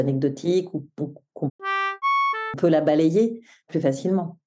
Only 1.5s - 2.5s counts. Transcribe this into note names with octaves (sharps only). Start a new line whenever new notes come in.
G4
C#6
A4